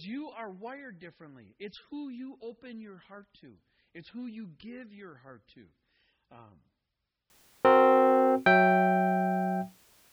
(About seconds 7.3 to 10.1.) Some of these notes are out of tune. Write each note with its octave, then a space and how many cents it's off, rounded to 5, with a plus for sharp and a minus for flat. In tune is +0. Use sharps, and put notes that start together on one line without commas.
C4 +0 F#4 +0 A#4 -10
F#3 +0 E5 +0 G5 +0